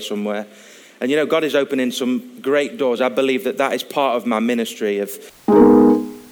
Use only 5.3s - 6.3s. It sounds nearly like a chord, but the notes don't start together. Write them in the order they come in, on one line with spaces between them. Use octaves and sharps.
G#3 D#4 A#4 B3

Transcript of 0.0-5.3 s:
somewhere. And you know, God is opening some great doors. I believe that that is part of my ministry of,